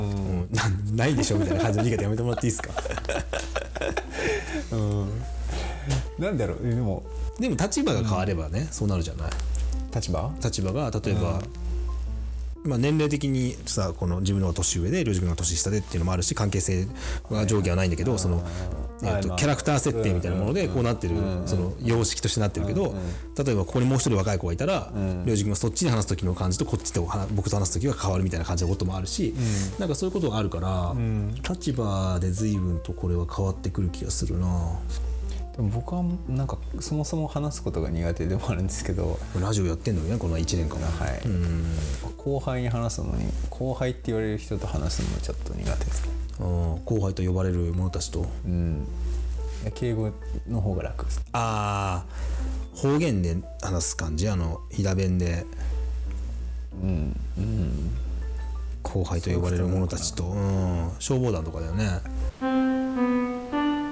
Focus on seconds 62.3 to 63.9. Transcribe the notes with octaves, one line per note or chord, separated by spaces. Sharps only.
C4
B3
D4